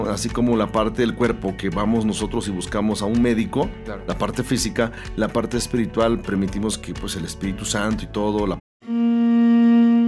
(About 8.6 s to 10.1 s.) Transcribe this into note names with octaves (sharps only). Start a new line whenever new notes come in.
A#3